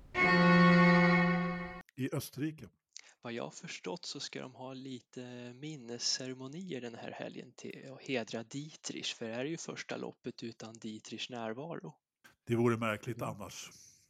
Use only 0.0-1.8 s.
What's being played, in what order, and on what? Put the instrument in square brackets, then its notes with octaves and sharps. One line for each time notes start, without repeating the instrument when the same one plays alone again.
[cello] F3 F#4